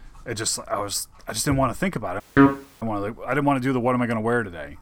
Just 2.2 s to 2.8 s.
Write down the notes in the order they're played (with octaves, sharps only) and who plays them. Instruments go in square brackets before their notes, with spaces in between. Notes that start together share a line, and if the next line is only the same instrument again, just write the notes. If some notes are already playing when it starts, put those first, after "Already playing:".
[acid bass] C#3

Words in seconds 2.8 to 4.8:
I want to like I didn't want to do the what am I going to wear today.